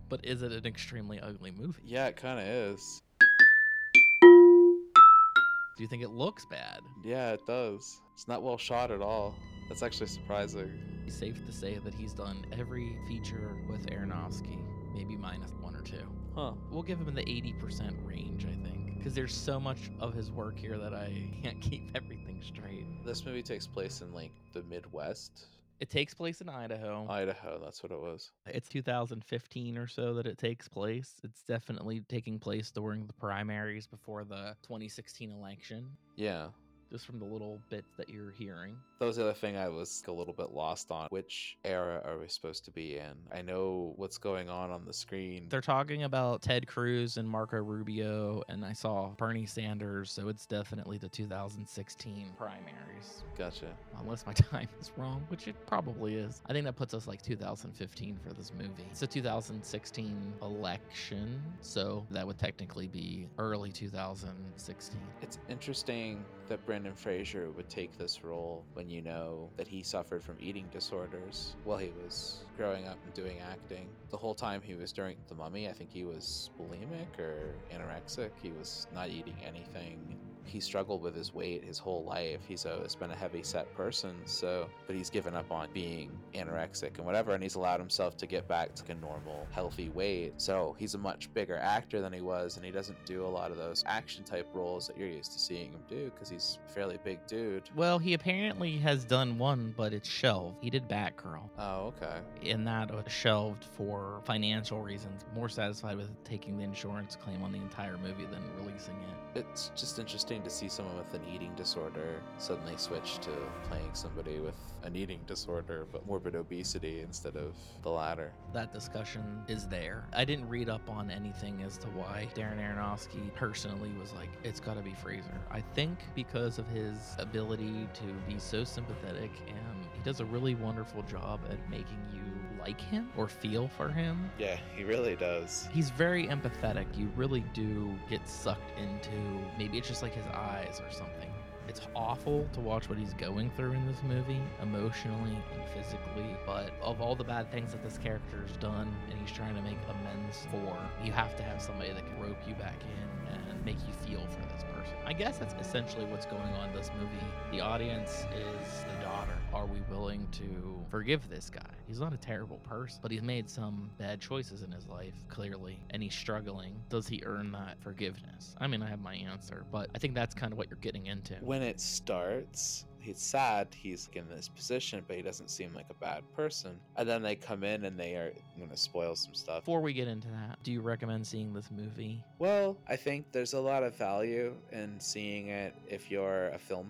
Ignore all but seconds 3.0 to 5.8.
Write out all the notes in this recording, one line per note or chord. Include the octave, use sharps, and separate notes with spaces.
G#6
A6
D7
F4
E6
F6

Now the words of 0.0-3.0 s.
But is it an extremely ugly movie? Yeah, it kind of is.